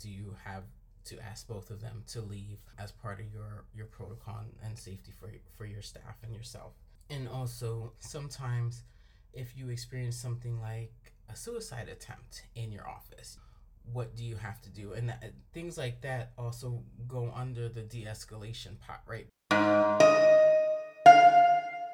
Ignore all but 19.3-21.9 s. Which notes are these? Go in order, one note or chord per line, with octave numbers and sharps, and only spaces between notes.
G#2
D#5
F5